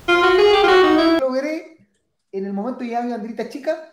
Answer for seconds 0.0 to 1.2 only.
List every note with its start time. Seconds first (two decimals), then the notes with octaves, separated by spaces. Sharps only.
0.08 F4
0.23 F#4
0.38 G#4
0.53 G4
0.63 F4
0.68 F#4
0.83 D#4
0.98 E4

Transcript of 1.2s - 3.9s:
lo veré en el momento ya había banderitas chica